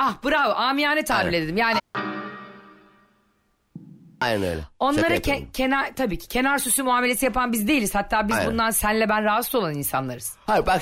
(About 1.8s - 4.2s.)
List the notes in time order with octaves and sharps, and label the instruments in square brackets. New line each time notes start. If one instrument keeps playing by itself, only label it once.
[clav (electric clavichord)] G3 G#3 A#3 D#4 F#4 D5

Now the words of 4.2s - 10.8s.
Aynen öyle. Onlara ke- kenar tabii ki kenar süsü muamelesi yapan biz değiliz. Hatta biz Aynen. bundan senle ben rahatsız olan insanlarız. Hayır bak